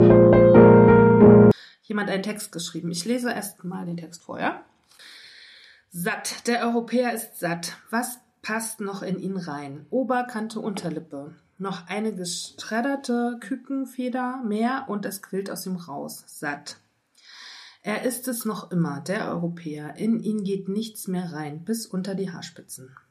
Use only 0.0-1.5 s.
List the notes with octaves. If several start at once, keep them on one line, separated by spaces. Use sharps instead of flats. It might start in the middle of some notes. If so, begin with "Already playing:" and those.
Already playing: A#2 F3 G#3
C5
C5
A#2 F3 G#3 A#4
A#4
A#2 F3 G#3